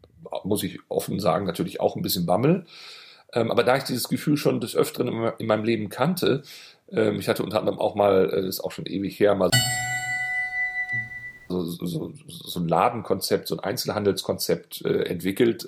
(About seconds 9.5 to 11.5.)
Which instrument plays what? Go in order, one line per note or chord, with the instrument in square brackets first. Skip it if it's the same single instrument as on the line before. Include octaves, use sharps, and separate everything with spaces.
[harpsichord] F#5 [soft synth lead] B6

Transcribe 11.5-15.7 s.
so, so, so ein Ladenkonzept, so ein Einzelhandelskonzept äh, entwickelt.